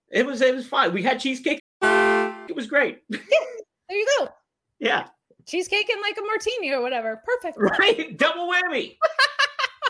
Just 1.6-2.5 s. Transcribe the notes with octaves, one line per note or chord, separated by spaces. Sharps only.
A3 F4 G4